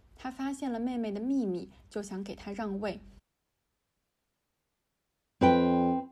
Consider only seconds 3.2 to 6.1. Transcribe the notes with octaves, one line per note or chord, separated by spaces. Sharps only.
F2 C4 B4 G5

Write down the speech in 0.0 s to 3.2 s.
她发现了妹妹的秘密，就想给她让位。